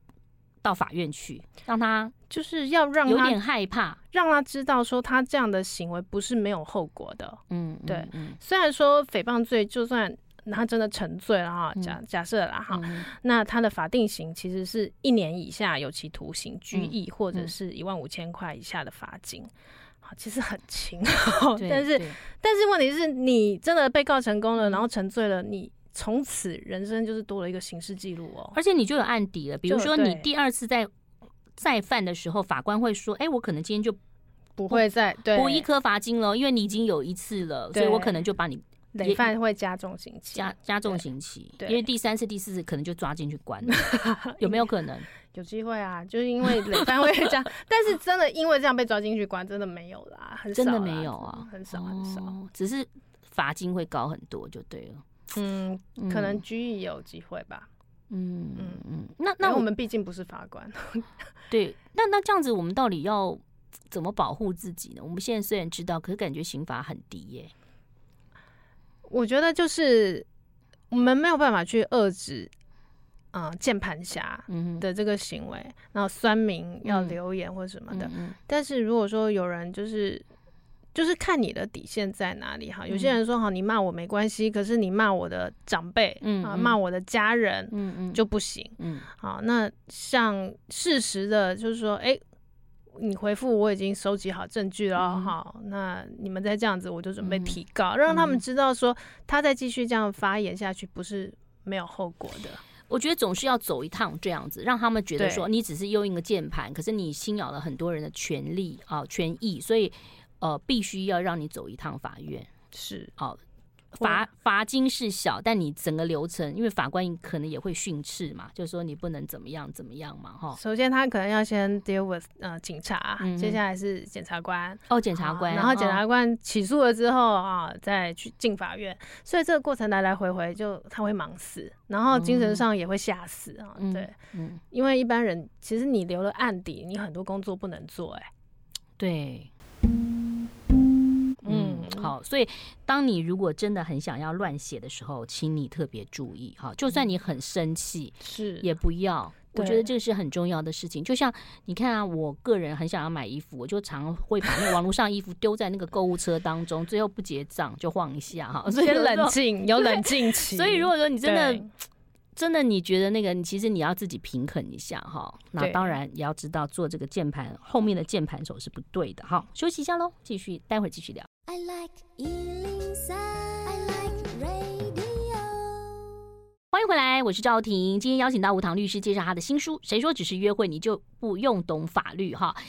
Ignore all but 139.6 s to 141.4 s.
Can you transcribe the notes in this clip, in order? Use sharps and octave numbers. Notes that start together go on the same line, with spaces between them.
A#3
C4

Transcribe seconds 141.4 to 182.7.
嗯，好，所以当你如果真的很想要乱写的时候，请你特别注意哈。就算你很生气，是也不要。我觉得这个是很重要的事情。就像你看啊，我个人很想要买衣服，我就常会把那个网络上衣服丢在那个购物车当中，最后不结账就晃一下哈。所以冷静，有冷静期。所以如果说你真的。真的，你觉得那个，你其实你要自己平衡一下哈。那当然也要知道做这个键盘后面的键盘手是不对的哈。休息一下喽，继续，待会儿继续聊。I like 103, I like radio。欢迎回来，我是赵婷。今天邀请到吴棠律师介绍他的新书《谁说只是约会你就不用懂法律》哈。